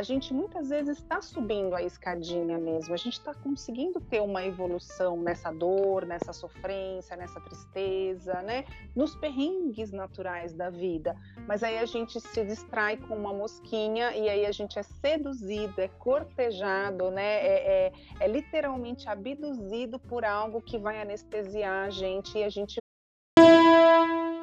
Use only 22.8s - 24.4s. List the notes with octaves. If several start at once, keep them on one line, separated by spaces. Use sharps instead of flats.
E4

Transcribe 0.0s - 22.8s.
gente muitas vezes está subindo a escadinha mesmo, a gente está conseguindo ter uma evolução nessa dor, nessa sofrência, nessa tristeza, né? Nos perrengues naturais da vida, mas aí a gente se distrai com uma mosquinha e aí a gente é seduzido, é cortejado, né? É, é, é literalmente abduzido por algo que vai anestesiar a gente e a gente